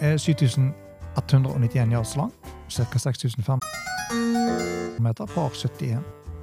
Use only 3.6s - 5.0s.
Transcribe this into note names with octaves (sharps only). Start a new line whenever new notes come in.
D#5
F5
F#5
G#5
A#3 A#5
F#5
F2
F5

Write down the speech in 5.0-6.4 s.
meter, par 71.